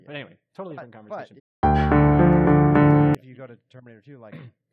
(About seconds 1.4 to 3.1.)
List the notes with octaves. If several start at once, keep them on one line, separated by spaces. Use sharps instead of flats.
D2 G5
D3
F3
D3
D3